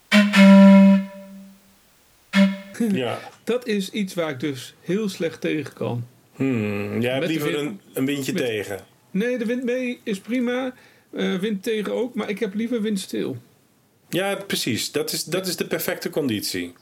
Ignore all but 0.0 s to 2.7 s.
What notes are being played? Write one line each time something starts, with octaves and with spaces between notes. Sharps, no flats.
G#3
G3
G3